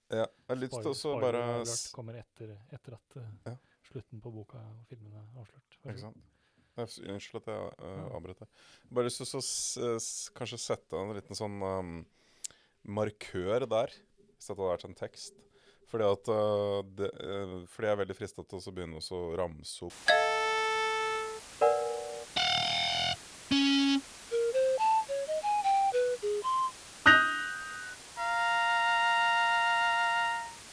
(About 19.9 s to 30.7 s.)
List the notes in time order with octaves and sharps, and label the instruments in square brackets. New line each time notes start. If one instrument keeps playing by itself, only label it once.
[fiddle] A4 [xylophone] D#5 F5 G#6
[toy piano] A#4 B4 D5 F#5 G#5
[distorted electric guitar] F5 F#5
C#4
[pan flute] A#4
C5
A5
C#5
D#5
G#5
G5
B4
G#4
C6
[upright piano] D#6 F#6 G6 A#6 F7
[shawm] F5 [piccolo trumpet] A#5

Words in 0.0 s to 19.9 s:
Ja, jeg har lyst til å bare kommer etter, etter at Ja. slutten på boka og filmen er avslørt. Ikke sant? Unnskyld at jeg uh, avbrøt deg. Bare lyst til å kanskje sette en liten sånn um, markør der, hvis dette hadde vært en tekst. Fordi at uh, det, uh, Fordi jeg er veldig frista til å begynne å ramse